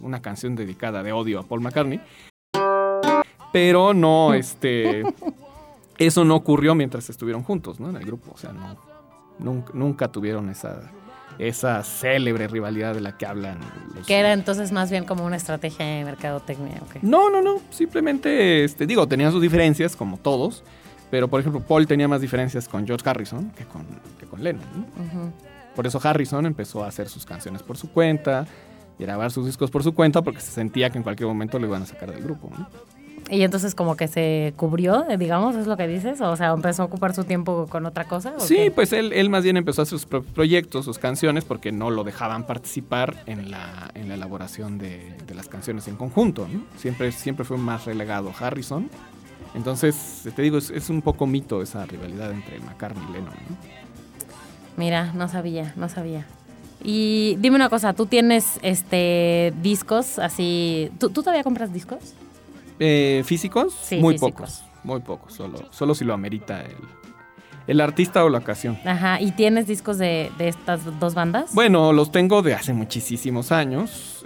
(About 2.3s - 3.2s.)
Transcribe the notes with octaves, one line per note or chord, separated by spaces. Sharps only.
G3
D4 D#4